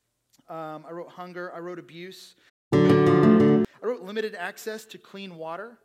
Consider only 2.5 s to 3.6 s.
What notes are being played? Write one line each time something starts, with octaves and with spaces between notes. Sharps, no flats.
D3 F#3
D3
F3
A3
D3